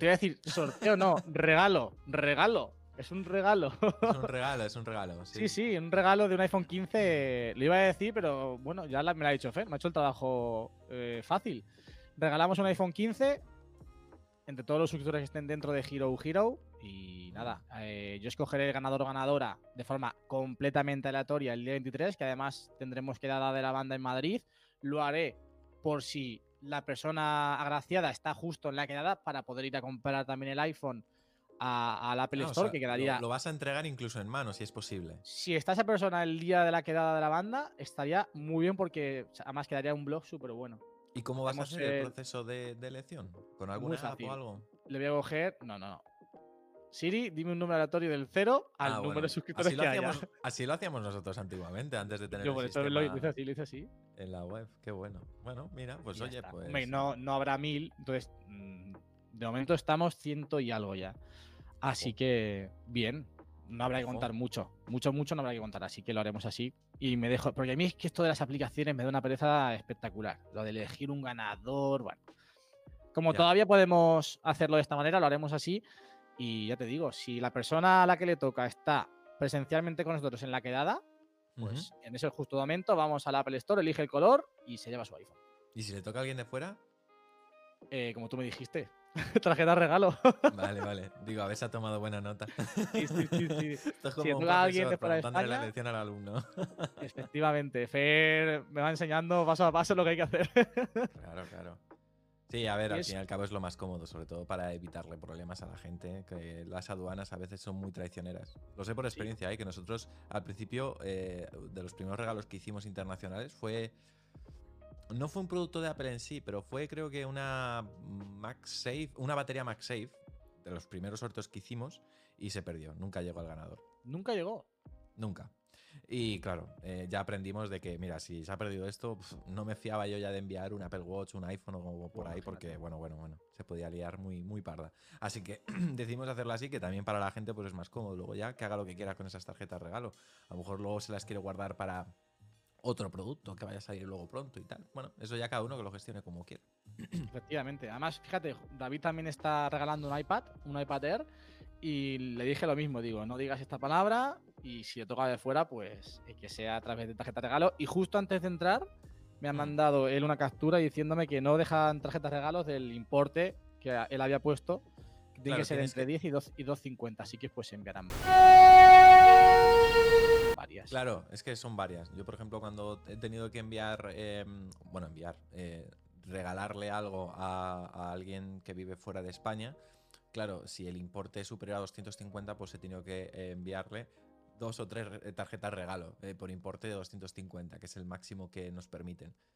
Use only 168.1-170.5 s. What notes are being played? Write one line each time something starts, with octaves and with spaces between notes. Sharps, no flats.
F#4
A#4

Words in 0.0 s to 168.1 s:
Te voy a decir, sorteo no, regalo, regalo. Es un regalo. Es un regalo, es un regalo. Sí, Sí, sí, un regalo de un iPhone 15. Lo iba a decir, pero bueno, ya me lo ha dicho Fer, me ha hecho el trabajo eh, fácil. Regalamos un iPhone 15 entre todos los suscriptores que estén dentro de Hero Hero. Y nada, eh, yo escogeré el ganador o ganadora de forma completamente aleatoria el día 23, que además tendremos quedada de la banda en Madrid. Lo haré por si la persona agraciada está justo en la quedada para poder ir a comprar también el iPhone a- al Apple Ah, o Store, sea, que quedaría Lo, lo vas a entregar incluso en mano, si es posible. si está esa persona el día de la quedada de la banda, estaría muy bien porque además quedaría un blog súper bueno. ¿Y cómo vas a Vamos hacer a- el proceso de, de elección? ¿Con alguna app o algo? Le voy a coger. No, no, no. Siri, dime un número aleatorio del 0 al Ah, número bueno. de suscriptores así lo, que haya. hacíamos, así lo hacíamos nosotros antiguamente, antes de tener Yo el por eso lo, hice así, lo hice así. en la web. Qué bueno. Bueno, mira, pues ya oye, está. pues. Hombre, no, no habrá mil, entonces mm, de momento estamos ciento y algo ya. Así que, bien. No habrá que contar mucho. Mucho, mucho no habrá que contar. Así que lo haremos así. Y me dejo. Porque a mí es que esto de las aplicaciones me da una pereza espectacular. Lo de elegir un ganador. Bueno. Como Ya. todavía podemos hacerlo de esta manera, lo haremos así. Y ya te digo, si la persona a la que le toca está presencialmente con nosotros en la quedada, pues en ese justo momento vamos al Apple Store, elige el color y se lleva su iPhone. ¿Y si le toca a alguien de fuera? Eh, como tú me dijiste, tarjeta regalo. Vale, vale. Digo, a ver si ha tomado buena nota. Sí, sí, sí, sí. Esto es Si como un toca a alguien de fuera de preguntándole la España- lección al alumno. Efectivamente, Fer me va enseñando paso a paso lo que hay que hacer. Claro, claro. Sí, a ver, al es- fin y al cabo es lo más cómodo, sobre todo para evitarle problemas a la gente, que las aduanas a veces son muy traicioneras. Lo sé por experiencia, ¿eh? que nosotros al principio, eh, de los primeros regalos que hicimos internacionales, fue... No fue un producto de Apple en sí, pero fue creo que una MagSafe, una batería MagSafe, de los primeros sorteos que hicimos, y se perdió, nunca llegó al ganador. Nunca llegó. Nunca. Y claro, eh, ya aprendimos de que, mira, si se ha perdido esto, pf, no me fiaba yo ya de enviar un Apple Watch, un iPhone o por ahí, porque, bueno, bueno, bueno, se podía liar muy, muy parda. Así que decidimos hacerlo así, que también para la gente pues es más cómodo. Luego ya que haga lo que quiera con esas tarjetas regalo. A lo mejor luego se las quiere guardar para otro producto que vaya a salir luego pronto y tal. Bueno, eso ya cada uno que lo gestione como quiera. Efectivamente. Además, fíjate, David también está regalando un iPad, un iPad Air, y le dije lo mismo, digo, no digas esta palabra, y si le toca de fuera, pues eh, que sea a través de tarjeta regalo. Y justo antes de entrar, me ha Mm. mandado él una captura diciéndome que no dejan tarjetas regalos del importe que él había puesto, tiene Claro, que ser entre que- 10 y 2 y 2.50, así que pues enviarán